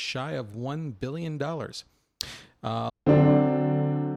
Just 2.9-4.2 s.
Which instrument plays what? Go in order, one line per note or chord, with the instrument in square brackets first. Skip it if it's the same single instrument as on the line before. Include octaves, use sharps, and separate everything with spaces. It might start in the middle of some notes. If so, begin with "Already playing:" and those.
[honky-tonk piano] D3 F#3 [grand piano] C4 D4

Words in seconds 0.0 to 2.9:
shy of one billion dollars. Uh,